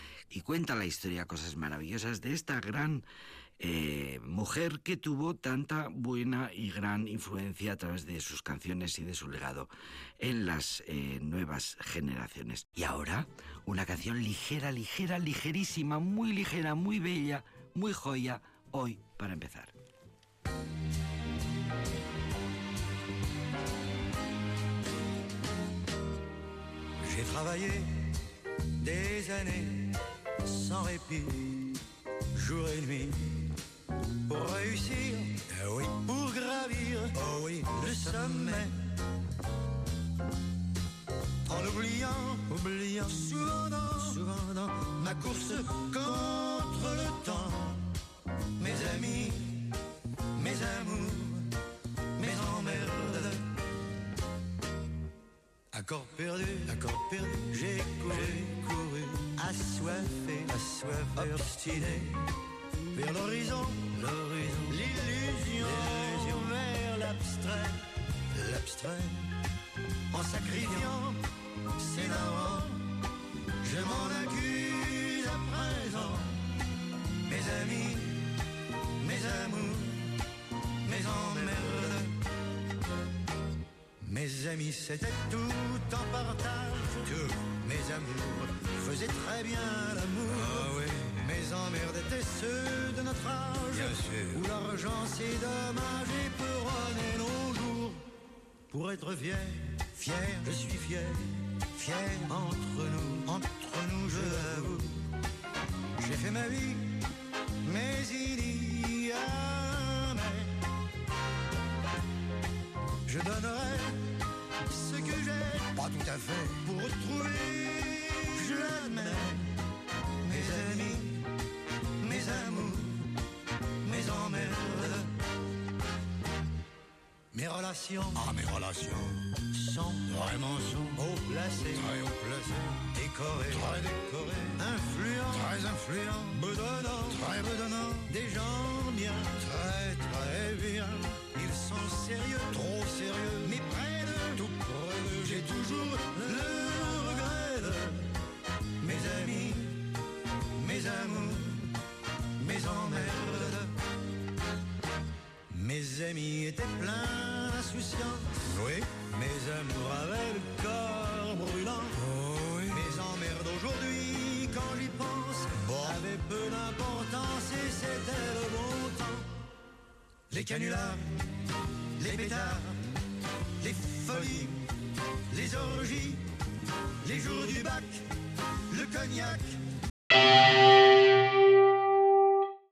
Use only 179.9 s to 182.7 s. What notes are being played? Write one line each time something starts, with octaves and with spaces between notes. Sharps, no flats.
G4 E5